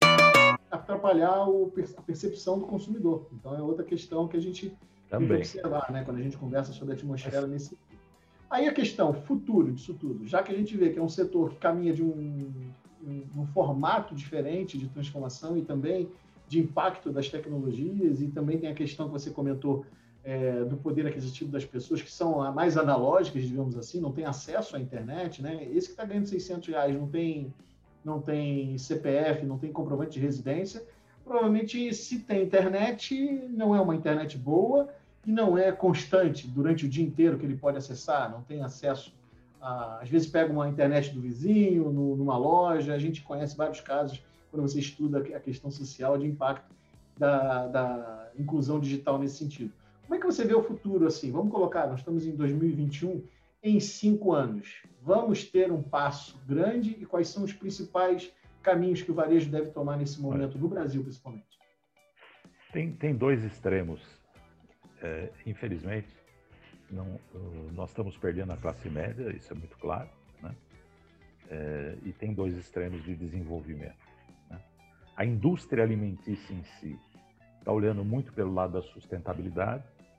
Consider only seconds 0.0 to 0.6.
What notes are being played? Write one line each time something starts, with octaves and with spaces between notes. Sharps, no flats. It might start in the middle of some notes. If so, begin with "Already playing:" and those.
E2 D5
D5
B2 C#5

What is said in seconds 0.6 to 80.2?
atrapalhar o, a percepção do consumidor. Então é outra questão que a gente Também. tem que observar, né, quando a gente conversa sobre a atmosfera nesse Aí a questão, futuro disso tudo, já que a gente vê que é um setor que caminha de um, um, um formato diferente de transformação e também de impacto das tecnologias, e também tem a questão que você comentou é, do poder aquisitivo das pessoas que são mais analógicas, digamos assim, não tem acesso à internet, né? Esse que está ganhando 600 reais não tem, não tem CPF, não tem comprovante de residência, provavelmente se tem internet, não é uma internet boa, e não é constante durante o dia inteiro que ele pode acessar, não tem acesso a, às vezes pega uma internet do vizinho, no, numa loja, a gente conhece vários casos quando você estuda a questão social de impacto da, da inclusão digital nesse sentido. Como é que você vê o futuro assim? Vamos colocar, nós estamos em 2021, em cinco anos, vamos ter um passo grande e quais são os principais caminhos que o varejo deve tomar nesse momento, no Brasil principalmente? Tem, tem dois extremos é, infelizmente, não, nós estamos perdendo a classe média, isso é muito claro, né? É, e tem dois extremos de desenvolvimento. Né? A indústria alimentícia em si está olhando muito pelo lado da sustentabilidade.